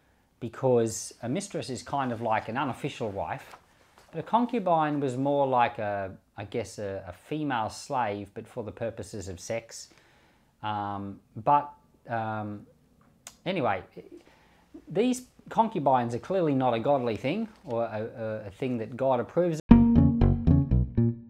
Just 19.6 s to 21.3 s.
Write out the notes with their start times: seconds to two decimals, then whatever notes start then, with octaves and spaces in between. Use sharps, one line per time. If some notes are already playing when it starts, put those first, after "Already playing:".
19.71 F#1 A#3
19.95 E2 C#3
20.21 F#1
20.47 E2 C#3
20.71 B1
20.98 A#2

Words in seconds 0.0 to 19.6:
because a mistress is kind of like an unofficial wife. But a concubine was more like a, I guess, a, a female slave, but for the purposes of sex. Um, but um, anyway, these concubines are clearly not a godly thing or a, a, thing that God approves